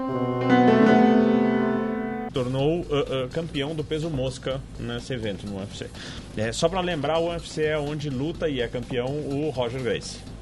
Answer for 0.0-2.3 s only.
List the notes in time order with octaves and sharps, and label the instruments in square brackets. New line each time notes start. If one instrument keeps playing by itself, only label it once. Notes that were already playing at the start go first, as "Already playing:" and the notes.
Already playing: [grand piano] C4
[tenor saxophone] C3
B2
[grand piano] C4
B3
A3
[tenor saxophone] D3
[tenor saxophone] C3 [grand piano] B3